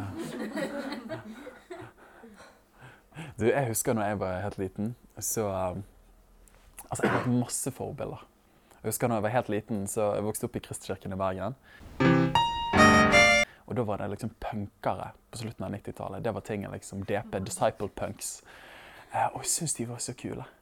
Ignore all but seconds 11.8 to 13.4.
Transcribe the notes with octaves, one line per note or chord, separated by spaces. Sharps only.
C3 E3
A#5
F1 D2 G2 A3 D#5
D5 F5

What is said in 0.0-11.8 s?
Du, jeg husker når jeg var helt liten, så um, Altså, jeg har hatt masse forbilder. Jeg husker når jeg var helt liten, så jeg vokste opp i Kristkirken i Bergen.